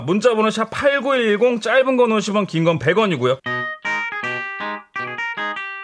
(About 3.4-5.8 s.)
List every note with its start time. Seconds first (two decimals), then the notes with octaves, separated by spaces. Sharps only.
3.46 B2 D#5
3.85 G#3 D#4 A#4
4.12 G#4
4.23 B2 G4
4.60 G#3 D#4
4.96 B2 G4
5.07 G#4
5.18 A#4
5.37 G#3 D#4 G#4
5.56 G4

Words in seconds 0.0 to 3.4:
문자번호 샵 8910, 짧은 건 50원, 긴 건 100원이고요.